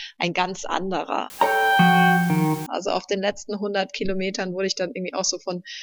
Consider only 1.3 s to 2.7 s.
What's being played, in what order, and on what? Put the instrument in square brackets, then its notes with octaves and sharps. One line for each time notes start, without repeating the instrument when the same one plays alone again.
[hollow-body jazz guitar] A4 C#5 A#5 [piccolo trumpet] G5
[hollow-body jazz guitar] F3 [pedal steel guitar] F#4
[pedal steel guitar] D#3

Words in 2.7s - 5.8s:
Also auf den letzten 100 Kilometern Kilometern wurde ich dann irgendwie auch so von